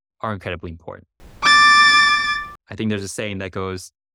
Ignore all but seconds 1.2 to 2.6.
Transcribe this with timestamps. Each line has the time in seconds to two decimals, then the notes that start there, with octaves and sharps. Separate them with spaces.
1.43 D6 A6